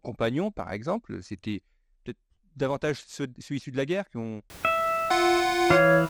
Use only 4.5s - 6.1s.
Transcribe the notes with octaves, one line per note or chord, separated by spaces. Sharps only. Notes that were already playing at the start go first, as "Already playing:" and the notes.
E5
F4 F#5
E3 C#5 F5